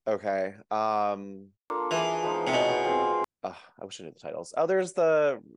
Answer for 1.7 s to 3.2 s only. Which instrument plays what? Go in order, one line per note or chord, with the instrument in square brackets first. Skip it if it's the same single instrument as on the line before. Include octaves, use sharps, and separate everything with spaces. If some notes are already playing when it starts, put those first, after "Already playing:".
Already playing: [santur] A#3 D4 F4 A4
[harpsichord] E3 [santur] E4 G#4 B4
[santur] F3 G#3 B3 D#4
[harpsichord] C3
[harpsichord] B2 [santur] E4 G#4 C#5
[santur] C4 F4 G#4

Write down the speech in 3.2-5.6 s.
uh, I wish I knew the titles. Oh, there's the